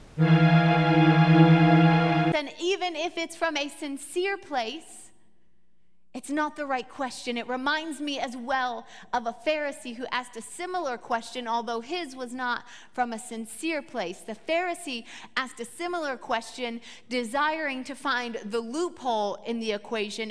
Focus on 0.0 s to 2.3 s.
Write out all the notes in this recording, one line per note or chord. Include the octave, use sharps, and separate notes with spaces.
D#3 E3 F5 G#5